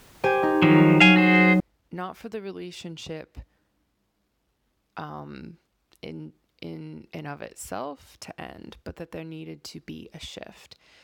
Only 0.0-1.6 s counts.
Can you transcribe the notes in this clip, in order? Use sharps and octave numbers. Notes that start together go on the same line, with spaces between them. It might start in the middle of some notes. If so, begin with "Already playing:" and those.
G4 C5 G#5
D#4
D#3 F3 F#3
F#3 F5 G#5
F#4 G#4 C5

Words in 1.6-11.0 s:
not for the relationship um, in in and of itself to end, but that there needed to be a shift.